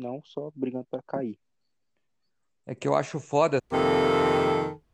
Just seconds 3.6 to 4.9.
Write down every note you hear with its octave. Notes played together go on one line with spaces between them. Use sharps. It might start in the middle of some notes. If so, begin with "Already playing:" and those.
F2 C3 D#3 A#3 A4